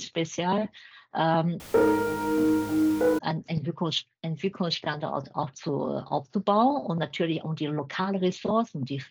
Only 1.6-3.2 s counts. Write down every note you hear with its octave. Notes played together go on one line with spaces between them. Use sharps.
G#2 A#4
D#3
G#2
D#3
D#3 B4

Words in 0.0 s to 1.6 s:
speziell ähm,